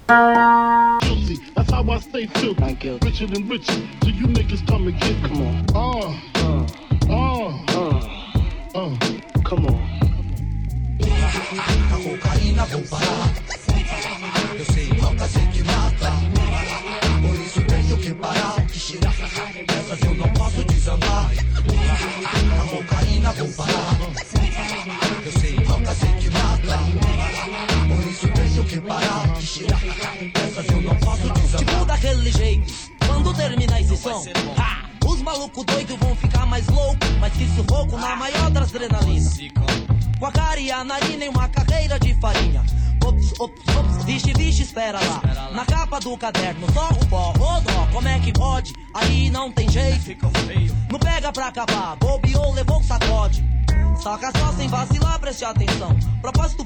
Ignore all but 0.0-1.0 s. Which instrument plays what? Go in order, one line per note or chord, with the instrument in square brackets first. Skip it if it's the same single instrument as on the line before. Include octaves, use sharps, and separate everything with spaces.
[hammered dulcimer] A#3
A#5